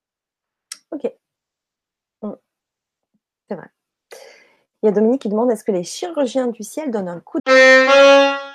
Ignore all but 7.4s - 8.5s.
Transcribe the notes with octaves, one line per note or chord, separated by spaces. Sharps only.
C4
C#4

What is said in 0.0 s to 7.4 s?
Ok. C'est vrai. Il y a Dominique qui demande est-ce que les chirurgiens du ciel donnent un coup